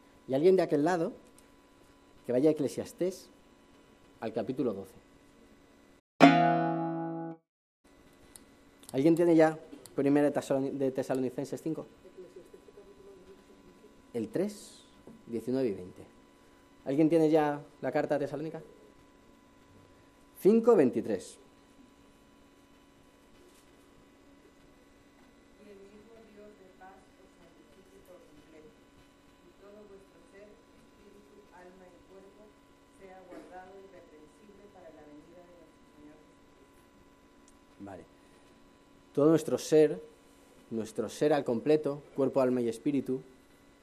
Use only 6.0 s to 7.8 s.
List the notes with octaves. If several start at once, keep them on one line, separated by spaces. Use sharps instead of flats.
E3 B3 C#4 F5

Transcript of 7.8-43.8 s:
¿Alguien tiene ya primera de Tesalonicenses 5? El 3, 19 y 20. ¿Alguien tiene ya la carta tesalónica? 5, 23. Todo nuestro ser, nuestro ser al completo, cuerpo, alma y espíritu,